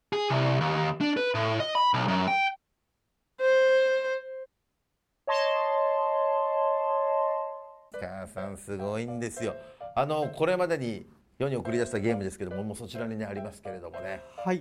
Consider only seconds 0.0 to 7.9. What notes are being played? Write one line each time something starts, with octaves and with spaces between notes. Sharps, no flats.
G#4
C2
D#2
D4
B4
A2
D#5
B5
B1
F#2
G5
C5
C#5 D#5 A5 C6